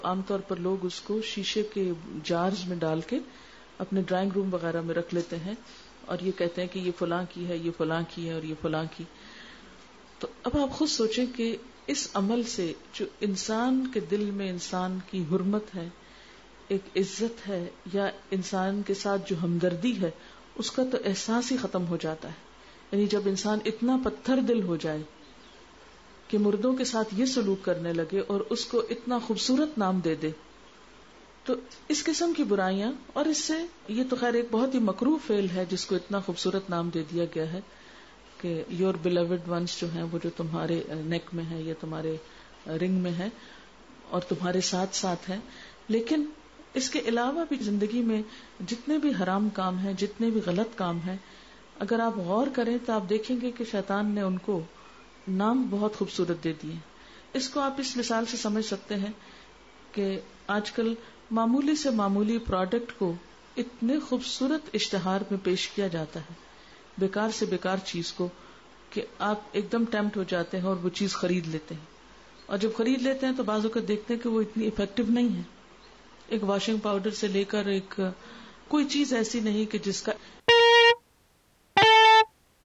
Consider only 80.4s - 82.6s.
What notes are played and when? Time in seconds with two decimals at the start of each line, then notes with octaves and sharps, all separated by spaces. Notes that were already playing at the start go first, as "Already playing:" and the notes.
80.49 A#4
81.77 G4
81.83 A4